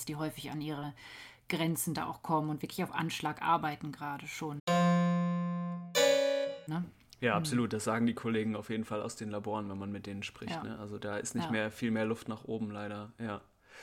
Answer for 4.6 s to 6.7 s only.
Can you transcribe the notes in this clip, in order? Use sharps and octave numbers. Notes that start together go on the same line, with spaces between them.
F3
C#4 B4 D5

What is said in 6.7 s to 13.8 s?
Ne? Ja, absolut. Das sagen die Kollegen auf jeden Fall aus den Laboren, wenn man mit denen spricht. Ja. Ne? Also da ist nicht ja. mehr viel mehr Luft nach oben, leider. Ja.